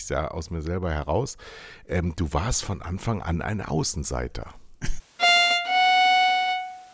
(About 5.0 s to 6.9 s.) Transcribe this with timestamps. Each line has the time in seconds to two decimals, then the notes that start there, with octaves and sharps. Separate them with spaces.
5.21 F5
5.68 F#5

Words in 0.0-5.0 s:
es ja aus mir selber heraus, ähm, du warst von Anfang an ein Außenseiter.